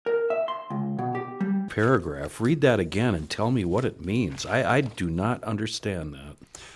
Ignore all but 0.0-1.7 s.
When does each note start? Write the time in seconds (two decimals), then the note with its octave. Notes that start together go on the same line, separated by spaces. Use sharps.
0.06 A#4
0.30 E5
0.48 C6
0.70 C#2
0.99 B2
1.15 G4
1.40 G3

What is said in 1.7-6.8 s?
paragraph. Read that again and tell me what it means. I, I do not understand that.